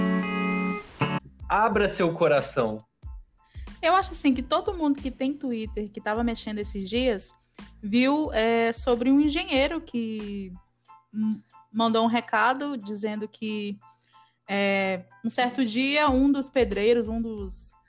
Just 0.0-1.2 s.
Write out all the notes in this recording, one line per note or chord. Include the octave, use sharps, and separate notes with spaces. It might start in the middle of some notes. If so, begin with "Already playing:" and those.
Already playing: F#3 A3 C#4
G#4
D3 F#3 A3 A4